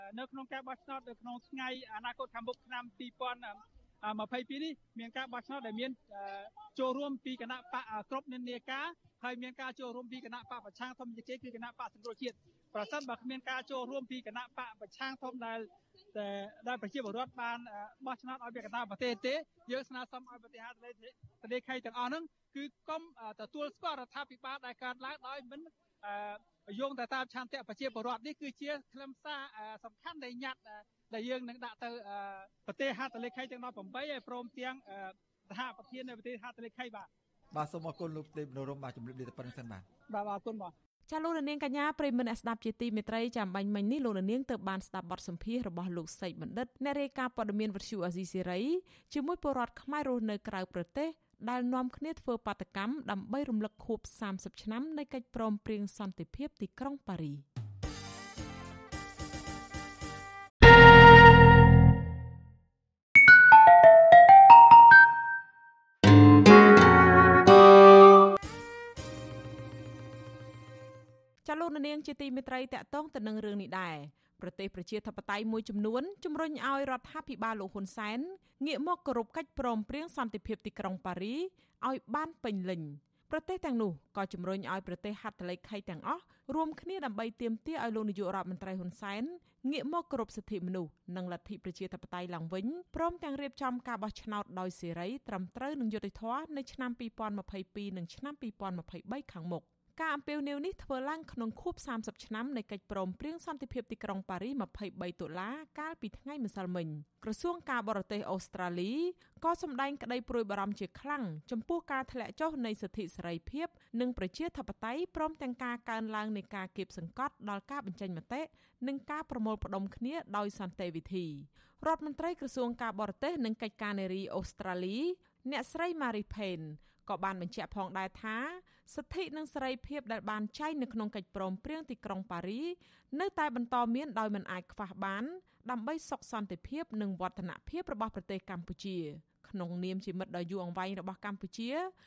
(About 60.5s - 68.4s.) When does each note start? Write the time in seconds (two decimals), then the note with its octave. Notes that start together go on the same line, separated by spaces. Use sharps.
60.62 E1 C3 A#4 A#5
63.15 C#7
63.28 F#6
63.52 A5
63.67 F5
63.84 E5
64.12 F5
64.29 G5
64.50 A#5
64.71 A#5
64.91 G6
66.04 G#2 D3 C6
66.46 G#3 A#3 C#4 F#4
66.77 F2 A#2
67.47 G3 F#4 D6 D#6